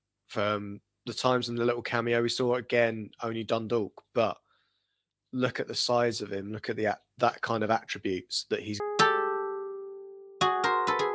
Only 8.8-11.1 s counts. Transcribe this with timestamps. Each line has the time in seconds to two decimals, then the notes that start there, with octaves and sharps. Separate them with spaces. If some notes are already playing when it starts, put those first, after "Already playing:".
Already playing: G#4
8.99 G4 A4
10.41 F#4 G#4
10.64 A#4 C5
10.87 A4 B4
10.99 G#4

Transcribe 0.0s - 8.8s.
from the times in the little cameo we saw again, only Dundalk, but look at the size of him, look at the that kind of attributes that he's